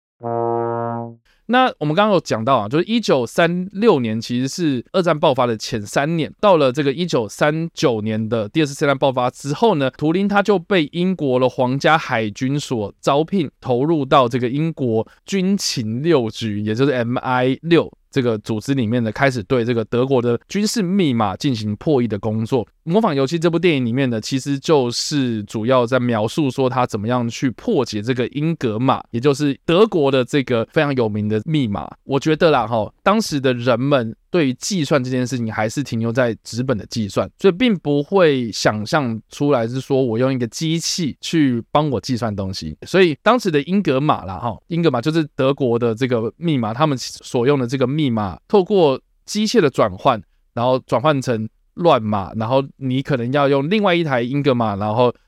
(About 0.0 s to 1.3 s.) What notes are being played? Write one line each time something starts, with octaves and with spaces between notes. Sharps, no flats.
A#2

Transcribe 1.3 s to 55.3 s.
那我们刚刚有讲到啊，就是一九三六年其实是二战爆发的前三年，到了这个一九三九年的第二次世界大战爆发之后呢，图灵他就被英国的皇家海军所招聘，投入到这个英国军情六局，也就是 MI 六。这个组织里面呢，开始对这个德国的军事密码进行破译的工作。《模仿游戏》这部电影里面呢，其实就是主要在描述说他怎么样去破解这个英格玛，也就是德国的这个非常有名的密码。我觉得啦，哈，当时的人们。对于计算这件事情，还是停留在纸本的计算，所以并不会想象出来是说我用一个机器去帮我计算东西。所以当时的英格玛啦，哈，英格玛就是德国的这个密码，他们所用的这个密码，透过机械的转换，然后转换成乱码，然后你可能要用另外一台英格玛，然后。